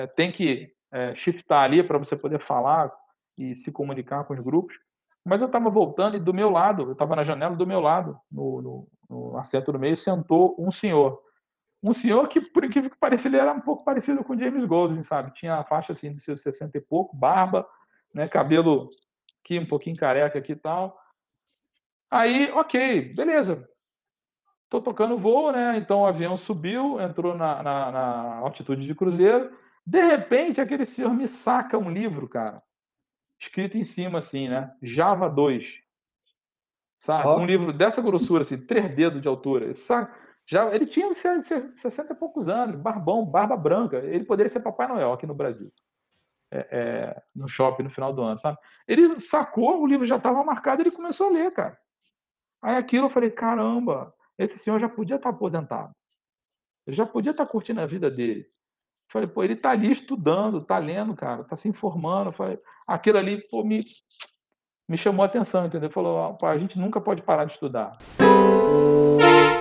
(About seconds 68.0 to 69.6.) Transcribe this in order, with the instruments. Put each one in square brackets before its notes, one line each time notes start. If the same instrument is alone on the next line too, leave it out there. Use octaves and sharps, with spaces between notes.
[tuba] G3 [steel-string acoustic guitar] B3 A4 E5 [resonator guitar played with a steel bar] C4 G#4 B4
[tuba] D3
[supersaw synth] F4 A4 A#4